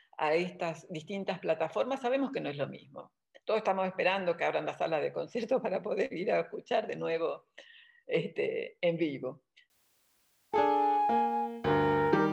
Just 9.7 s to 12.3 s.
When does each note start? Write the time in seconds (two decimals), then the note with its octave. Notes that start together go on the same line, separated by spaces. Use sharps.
10.54 D4 G#4 A4 G#5
11.09 A#3
11.64 D2 G2 A#4
12.12 D#3 G3 G4